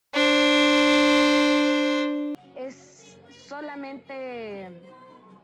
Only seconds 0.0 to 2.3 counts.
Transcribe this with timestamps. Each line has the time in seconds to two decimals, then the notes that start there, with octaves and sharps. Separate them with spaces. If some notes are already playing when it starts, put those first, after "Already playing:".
0.14 D4 C5